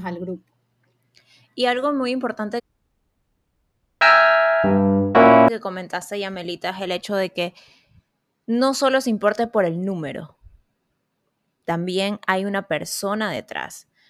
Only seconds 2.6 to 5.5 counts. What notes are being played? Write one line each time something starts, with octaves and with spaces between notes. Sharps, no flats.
E5 G5 G#5 A#5 E6 F6
G2
A#2 A#3 C#4 E4 F#4